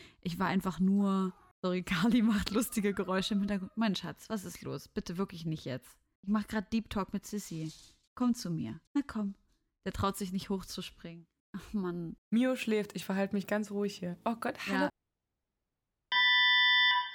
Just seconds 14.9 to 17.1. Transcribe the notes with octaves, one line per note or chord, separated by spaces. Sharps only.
B5 G6 A6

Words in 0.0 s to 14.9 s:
ich war einfach nur, sorry, Carly macht lustige Geräusche im Hintergrund. Mein Schatz, was ist los? Bitte wirklich nicht jetzt. Ich mache gerade Deep Talk mit Sissy. Komm zu mir. Na komm. Der traut sich nicht hochzuspringen. Ach Mann. Mio schläft, ich verhalte mich ganz ruhig hier. Oh Gott, hallo Ja.